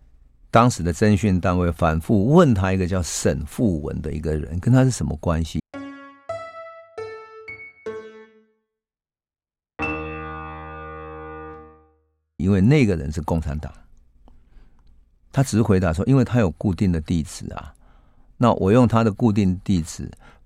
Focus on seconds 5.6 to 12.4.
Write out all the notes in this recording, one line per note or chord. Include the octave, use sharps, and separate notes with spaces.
C#4
E5
A4
C#7
A3
D#2 E7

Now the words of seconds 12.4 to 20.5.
因为那个人是共产党。他只是回答说，因为他有固定的地址啊。那我用他的固定地址